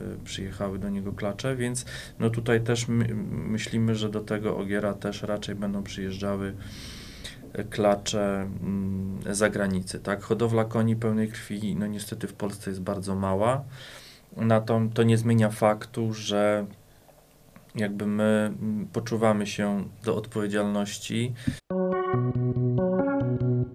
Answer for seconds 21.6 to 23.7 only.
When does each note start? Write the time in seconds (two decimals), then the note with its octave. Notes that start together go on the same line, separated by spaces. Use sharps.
21.70 F#3
21.92 F#4
22.13 B2
22.35 B2
22.56 B2
22.78 F#3
22.99 C#4
23.20 B2
23.41 B2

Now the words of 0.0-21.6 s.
e, przyjechały do niego klacze, więc no tutaj też my, myślimy, że do tego ogiera też raczej będą przyjeżdżały e, klacze mm, zagranicy, tak? Hodowla koni pełnej krwi, no niestety w Polsce jest bardzo mała, na to, to nie zmienia faktu, że jakby my mm, poczuwamy się do odpowiedzialności